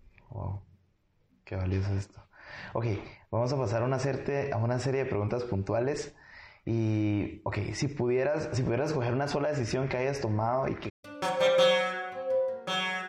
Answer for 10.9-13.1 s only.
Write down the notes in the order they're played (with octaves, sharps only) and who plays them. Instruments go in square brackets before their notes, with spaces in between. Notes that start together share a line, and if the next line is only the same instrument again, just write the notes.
[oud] D4
[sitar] F#3 [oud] C4
[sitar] G3 [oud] C4
[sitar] F#3 [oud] B3
[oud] C4
B3
A#3
[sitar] F#3 [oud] G#3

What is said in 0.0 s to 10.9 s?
Wow, qué valioso esto. Ok, vamos a pasar a una, serte- a una serie de preguntas puntuales. Y, ok, si pudieras, si pudieras escoger una sola decisión que hayas tomado y que